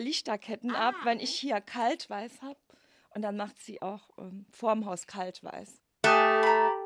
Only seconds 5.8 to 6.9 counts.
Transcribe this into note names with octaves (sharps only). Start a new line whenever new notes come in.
A3 G4 G#5 D#6 F#6
A#5 B5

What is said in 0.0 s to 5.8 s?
Lichterketten ab, wenn ich hier kaltweiß habe. Und dann macht sie auch ähm, vorm Haus kaltweiß.